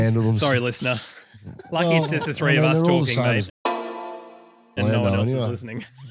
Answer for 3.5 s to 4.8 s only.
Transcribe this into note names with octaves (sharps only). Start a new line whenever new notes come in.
F3 A#3 E4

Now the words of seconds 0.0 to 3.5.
handle them. Sorry, listener. Lucky Well, it's just the three I of us they're all the talking, mate, as